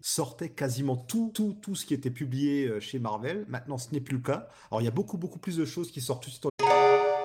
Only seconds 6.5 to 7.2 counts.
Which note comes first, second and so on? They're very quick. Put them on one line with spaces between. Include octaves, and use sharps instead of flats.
G#4 A#5 F#5 D5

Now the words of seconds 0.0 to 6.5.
sortait quasiment tout, tout, tout ce qui était publié euh, chez Marvel. Maintenant, ce n'est plus le cas. Alors il y a beaucoup beaucoup plus de choses qui sortent tout de suite en